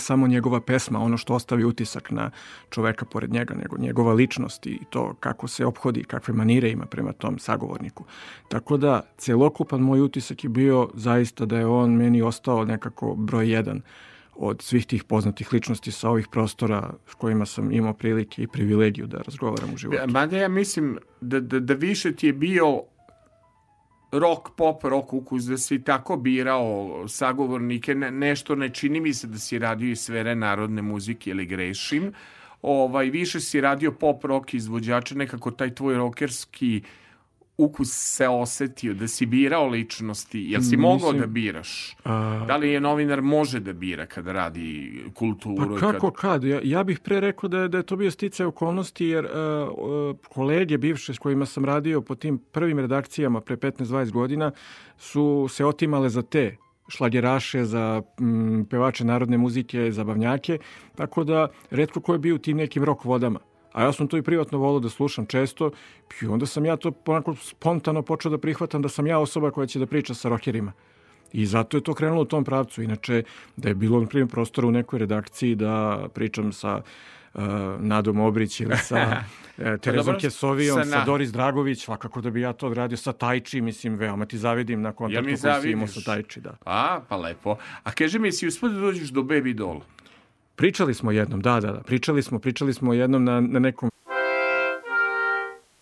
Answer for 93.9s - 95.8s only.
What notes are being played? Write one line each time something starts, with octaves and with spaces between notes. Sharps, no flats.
C4 E4 G4 C5 F5
C4 G4 A#4